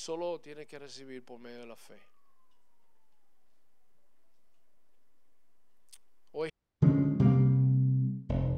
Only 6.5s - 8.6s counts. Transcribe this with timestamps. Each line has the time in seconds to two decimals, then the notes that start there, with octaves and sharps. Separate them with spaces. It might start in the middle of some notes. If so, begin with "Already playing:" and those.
6.82 D3 F3 G#3 C#4
7.20 C3 G3 A#3
8.29 F1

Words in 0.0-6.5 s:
solo tienes que recibir por medio de la fe. Hoy